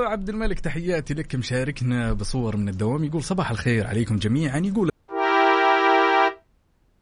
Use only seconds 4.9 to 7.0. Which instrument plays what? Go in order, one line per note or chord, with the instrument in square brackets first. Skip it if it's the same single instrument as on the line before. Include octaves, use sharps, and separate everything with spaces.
[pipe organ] E4 G4 A#4